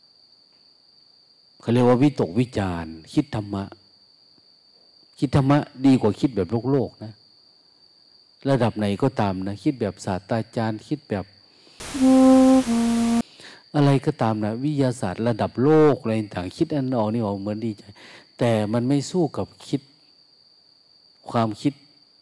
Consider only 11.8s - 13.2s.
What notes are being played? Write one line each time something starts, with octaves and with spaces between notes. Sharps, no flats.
D4
C4
A#3